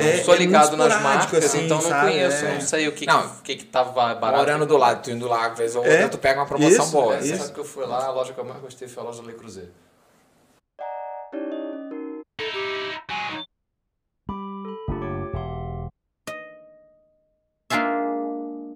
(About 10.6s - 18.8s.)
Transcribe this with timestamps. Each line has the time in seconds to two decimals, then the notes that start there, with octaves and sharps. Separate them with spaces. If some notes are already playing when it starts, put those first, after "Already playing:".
10.79 D5 D#5 F#5 G#5 A#5
11.32 C#4 D#4 E4 G4 C#5 D5
11.52 D#5
11.73 C#4
11.91 D#4 F#4 A#4
12.39 D#4 E4 A4
12.54 G4
13.10 F#3 G#3 G#5
13.31 D#4
14.29 G3 B5 D6
14.65 A4 B5
14.88 F#1 A3 A#3 D4 F4 G4
15.02 G4 C#5 D6
15.33 E1 G4 E5 C6
16.27 D#5
17.70 G#3 A#3 D4 F4 G#4 E5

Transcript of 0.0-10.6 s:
É, não sou ligado nas esporádico, marcas, assim, então não sabe? conheço, É. não sei o que, Não. que, que tava barato. Morando do lado, tu indo lá, às vezes ou É, outra, tu pega uma promoção isso, boa. É, isso. sabe que eu fui lá, a loja que eu mais gostei foi a loja Le Cruzeiro.